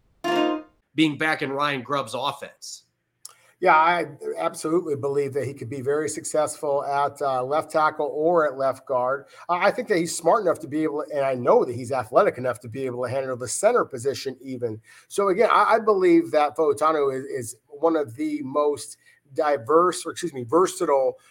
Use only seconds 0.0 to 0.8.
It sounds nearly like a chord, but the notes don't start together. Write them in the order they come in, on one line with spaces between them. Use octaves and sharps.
F4 A#3 C5 D#4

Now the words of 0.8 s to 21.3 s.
being back in Ryan Grubb's offense. Yeah, I absolutely believe that he could be very successful at uh, left tackle or at left guard. I think that he's smart enough to be able, and I know that he's athletic enough to be able to handle the center position even. So again, I, I believe that Fautanu is, is one of the most diverse, or excuse me, versatile